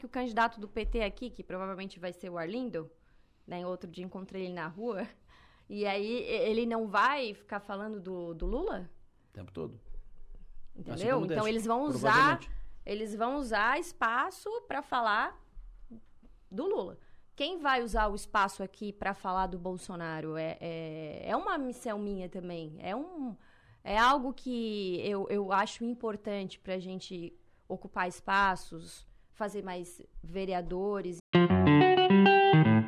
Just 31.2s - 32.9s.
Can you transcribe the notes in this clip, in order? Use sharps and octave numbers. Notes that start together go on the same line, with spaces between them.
F3
F#2
D3
F#4
F#4
G3
G4
D#3
A2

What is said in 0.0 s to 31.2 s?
que o candidato do PT aqui, que provavelmente vai ser o Arlindo, né? Outro dia encontrei ele na rua. E aí ele não vai ficar falando do, do Lula? O tempo todo. Entendeu? Assim então eles vão usar, eles vão usar espaço para falar do Lula. Quem vai usar o espaço aqui para falar do Bolsonaro é, é, é, uma missão minha também. É, um, é algo que eu, eu acho importante para a gente ocupar espaços, fazer mais vereadores.